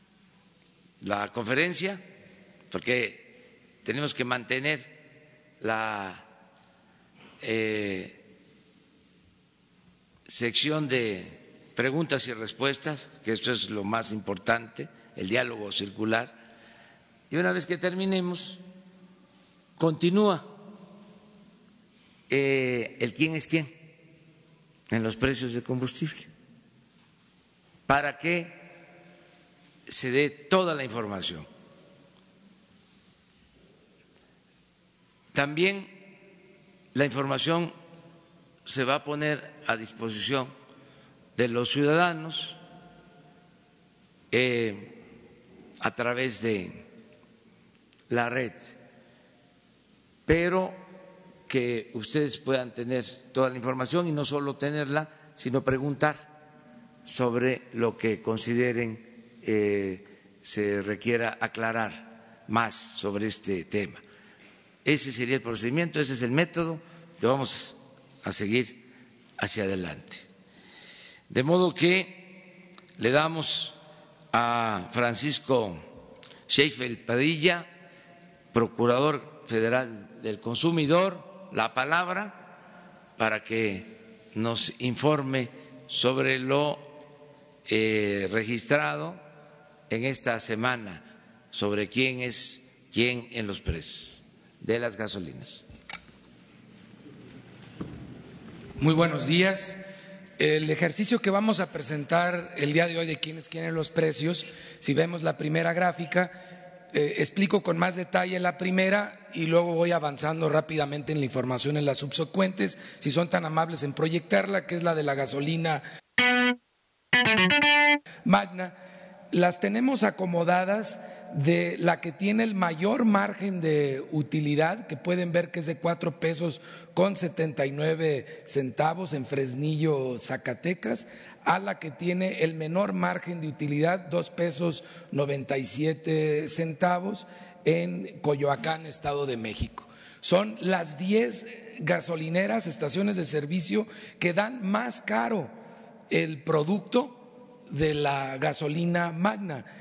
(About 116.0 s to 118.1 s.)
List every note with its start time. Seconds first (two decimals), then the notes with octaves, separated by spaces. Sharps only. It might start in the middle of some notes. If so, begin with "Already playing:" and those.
116.19 B3
117.14 B3
117.26 A3
117.38 F#3
117.51 D4
117.63 D4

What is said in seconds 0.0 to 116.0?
la conferencia porque tenemos que mantener la eh, sección de preguntas y respuestas, que esto es lo más importante, el diálogo circular, y una vez que terminemos, continúa. Eh, el quién es quién en los precios de combustible, para que se dé toda la información. También la información se va a poner a disposición de los ciudadanos eh, a través de la red, pero que ustedes puedan tener toda la información y no solo tenerla, sino preguntar sobre lo que consideren eh, se requiera aclarar más sobre este tema. Ese sería el procedimiento, ese es el método que vamos a seguir hacia adelante. De modo que le damos a Francisco Sheifel Padilla, Procurador Federal del Consumidor, la palabra para que nos informe sobre lo eh, registrado en esta semana sobre quién es quién en los precios de las gasolinas. Muy buenos días. El ejercicio que vamos a presentar el día de hoy de quiénes quieren los precios, si vemos la primera gráfica, eh, explico con más detalle la primera y luego voy avanzando rápidamente en la información en las subsecuentes, si son tan amables en proyectarla, que es la de la gasolina